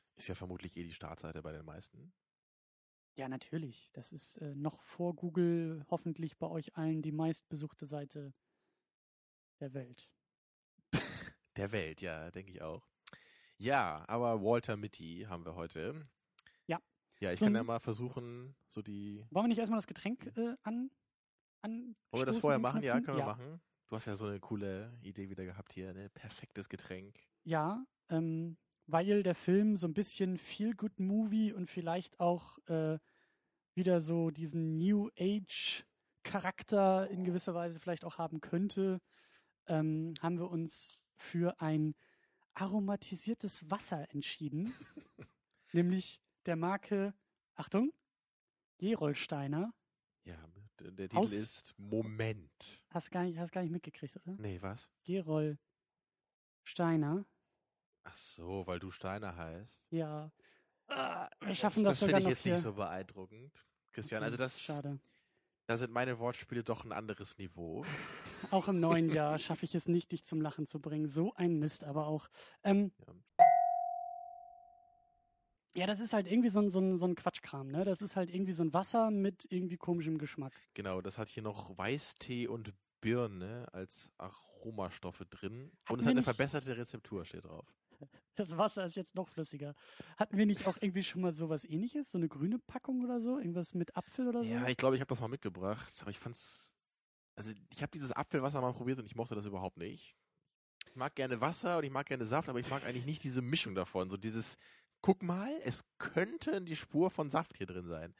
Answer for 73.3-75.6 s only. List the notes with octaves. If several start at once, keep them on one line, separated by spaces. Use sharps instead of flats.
F5 F#5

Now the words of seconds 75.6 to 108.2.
Ja, das ist halt irgendwie so ein, so, ein, so ein Quatschkram, ne? Das ist halt irgendwie so ein Wasser mit irgendwie komischem Geschmack. Genau, das hat hier noch Weißtee und Birne als Aromastoffe drin. Hatten und es hat eine verbesserte Rezeptur, steht drauf. Das Wasser ist jetzt noch flüssiger. Hatten wir nicht auch irgendwie schon mal sowas ähnliches? So eine grüne Packung oder so? Irgendwas mit Apfel oder so? Ja, ich glaube, ich habe das mal mitgebracht, aber ich fand's. Also, ich habe dieses Apfelwasser mal probiert und ich mochte das überhaupt nicht. Ich mag gerne Wasser und ich mag gerne Saft, aber ich mag eigentlich nicht diese Mischung davon. So dieses, guck mal, es könnte die Spur von Saft hier drin sein.